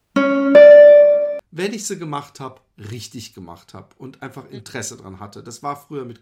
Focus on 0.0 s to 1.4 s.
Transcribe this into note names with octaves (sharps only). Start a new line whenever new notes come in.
C#4
D5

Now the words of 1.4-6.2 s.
wenn ich sie gemacht habe, richtig gemacht habe und einfach Interesse dran hatte. Das war früher mit